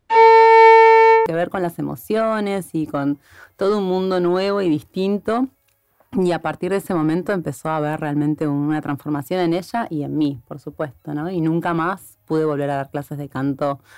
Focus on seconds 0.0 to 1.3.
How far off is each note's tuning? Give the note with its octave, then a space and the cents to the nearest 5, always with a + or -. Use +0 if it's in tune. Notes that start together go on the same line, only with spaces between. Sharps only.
A4 +40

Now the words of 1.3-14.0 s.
que ver con las emociones y con todo un mundo nuevo y distinto. Y a partir de ese momento empezó a haber realmente una transformación en ella y en mí, por supuesto, ¿no? Y nunca más pude volver a dar clases de canto